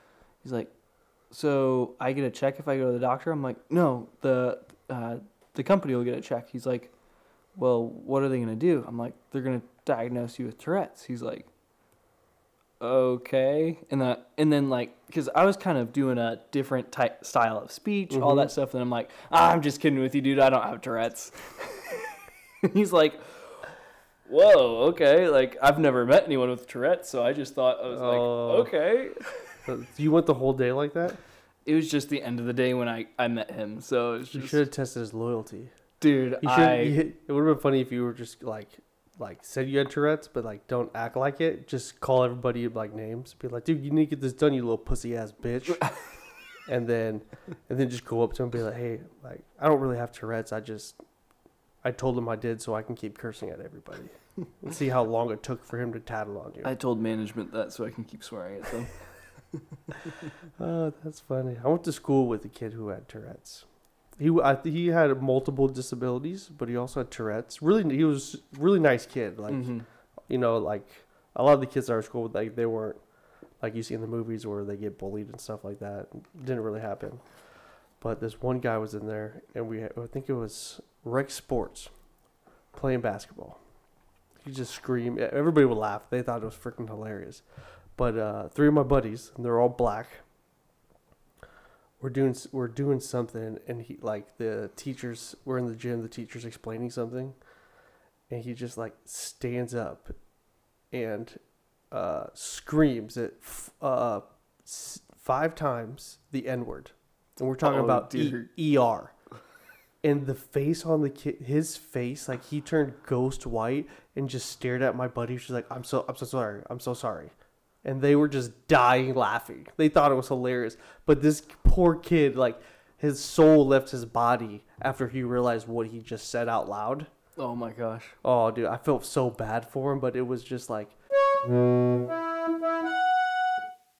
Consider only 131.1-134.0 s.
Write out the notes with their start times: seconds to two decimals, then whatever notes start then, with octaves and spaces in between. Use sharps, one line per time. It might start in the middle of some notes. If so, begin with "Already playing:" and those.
131.13 C#5
131.46 B2
132.07 E4
132.61 E4
132.84 F#5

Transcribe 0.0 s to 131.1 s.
he's like, so I get a check if I go to the doctor. I'm like, no, the uh, the company will get a check. He's like, well, what are they gonna do? I'm like, they're gonna diagnose you with Tourette's. He's like, okay, and that, and then like, because I was kind of doing a different type style of speech, all Mhm. that stuff. And I'm like, ah, I'm just kidding with you, dude. I don't have Tourette's. He's like, whoa, okay. Like I've never met anyone with Tourette's, so I just thought I was Oh. like, okay. Uh, You went the whole day like that? It was just the end of the day when I I met him, so You just, should have tested his loyalty. dude. You should. I you- it would have been funny if you were just like, like said you had Tourette's, but like don't act like it. Just call everybody like names. Be like, dude, you need to get this done, you little pussy ass bitch. and then, and then just go up to him and be like, hey, like I don't really have Tourette's. I just, I told him I did, so I can keep cursing at everybody and see how long it took for him to tattle on you. I told management that so I can keep swearing at them. Oh, that's funny. I went to school with a kid who had Tourette's. He I, he had multiple disabilities, but he also had Tourette's. Really, he was a really nice kid. Like Mhm. you know, like a lot of the kids at our school, like they weren't like you see in the movies where they get bullied and stuff like that. It didn't really happen. But this one guy was in there, and we I think it was rec sports, playing basketball. He just screamed. Everybody would laugh. They thought it was freaking hilarious. But uh, three of my buddies, and they're all black. We're doing we're doing something, and he like the teachers. We're in the gym. The teacher's explaining something, and he just like stands up, and uh, screams it f- uh, s- five times the N word, and we're talking Oh, about e- ER. And the face on the kid, his face, like he turned ghost white and just stared at my buddy. She's like, "I'm so, I'm so sorry, I'm so sorry," and they were just dying laughing. They thought it was hilarious, but this poor kid, like, his soul left his body after he realized what he just said out loud. Oh my gosh. Oh, dude, I felt so bad for him, but it was just like